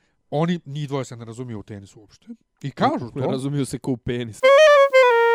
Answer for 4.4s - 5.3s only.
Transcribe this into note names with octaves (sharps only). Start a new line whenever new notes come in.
C5
C#5
D#5
D5
C#5
C5
B4
A#4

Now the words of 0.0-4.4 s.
Oni, njih dvoje se ne razumiju u tenisu uopšte. I kažu Ne to. razumiju se ko u penis.